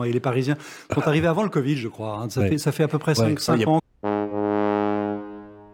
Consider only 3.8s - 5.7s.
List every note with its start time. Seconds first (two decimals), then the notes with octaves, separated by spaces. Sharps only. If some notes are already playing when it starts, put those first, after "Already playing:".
4.04 G#2
4.33 G#2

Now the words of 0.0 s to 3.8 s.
Et les Parisiens sont arrivés avant le Covid, je crois. Hein. Ça, fait, ça fait à peu près 5, 5 ans.